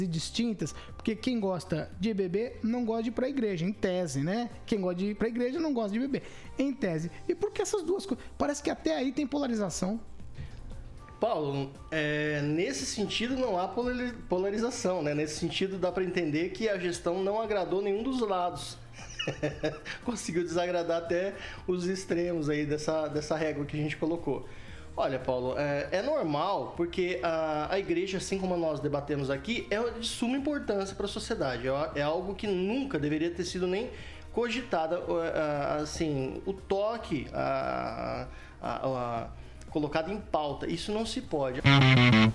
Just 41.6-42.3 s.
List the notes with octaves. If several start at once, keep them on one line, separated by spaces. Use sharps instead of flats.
C#3
C3
B2
A2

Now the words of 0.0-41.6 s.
e distintas, porque quem gosta de beber não gosta de ir para a igreja, em tese, né? Quem gosta de ir para a igreja não gosta de beber, em tese. E por que essas duas coisas? Parece que até aí tem polarização. Paulo, é, nesse sentido não há polarização, né? Nesse sentido dá para entender que a gestão não agradou nenhum dos lados. Conseguiu desagradar até os extremos aí dessa, dessa régua que a gente colocou. Olha, Paulo, é, é normal porque a, a, igreja, assim como nós debatemos aqui, é de suma importância para a sociedade. É, é, algo que nunca deveria ter sido nem cogitada, assim, o toque, a, a, a colocado em pauta. Isso não se pode,